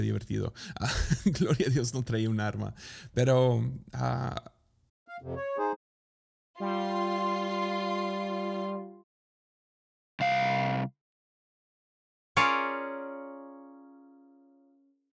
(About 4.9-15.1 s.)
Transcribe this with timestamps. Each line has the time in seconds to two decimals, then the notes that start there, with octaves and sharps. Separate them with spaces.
5.08 F5
5.22 F2 C3
5.36 C#5
5.58 D#4 G#4 C5
6.60 G3 F4 C6
10.20 C2 F5
12.37 C#4 F4 G#4 A#4 C#5 D5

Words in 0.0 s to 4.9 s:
divertido. Ah, gloria a Dios no traía un arma. Pero ah,